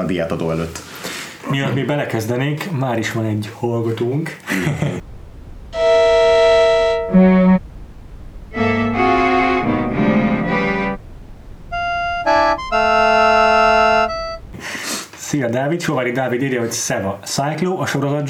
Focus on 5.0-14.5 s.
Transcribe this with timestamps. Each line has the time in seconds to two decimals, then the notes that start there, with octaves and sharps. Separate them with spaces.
5.77 A#4 E5
7.13 F#3
8.55 G#2 A#3 A4 E5
8.94 C4 F4 F#4 G#4
9.62 D#2 G#2 B2 D#3
9.91 D2 C3 F3 G3 G#3 D4
10.48 C#3 G3 G4 B4
11.72 F5
12.26 D4 E4 D5 E5 G#5
12.58 C6
12.72 A3 F5 E6
14.08 E5